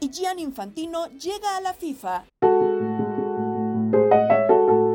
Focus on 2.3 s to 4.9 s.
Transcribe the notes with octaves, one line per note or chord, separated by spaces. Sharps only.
G#3 F#4 A4
G#3
A2
G#3
G#3
A2
A2
A2
G#3 G#4 C5
A2 D#5 F#5
G#3 C#5 E5
G#3 F#4 A4
A2 F#4 A4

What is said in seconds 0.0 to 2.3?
Y Gian Infantino llega a la FIFA.